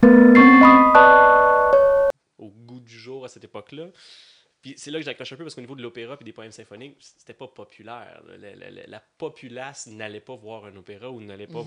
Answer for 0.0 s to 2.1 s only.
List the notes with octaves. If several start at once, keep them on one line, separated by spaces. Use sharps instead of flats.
A3 B3 A#4 B4 A6
C4 C#4 C#6 A6 C7
D#5 B5 D#6
B4 D5 D#5 A5 C#6 F#6
C#5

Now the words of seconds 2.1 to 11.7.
au goût du jour à cette époque-là. Puis c'est là que j'accroche un peu parce qu'au niveau de l'opéra et des poèmes symphoniques, c'était pas populaire. La, la- la- la populace n'allait pas voir un opéra ou n'allait pas Mhm.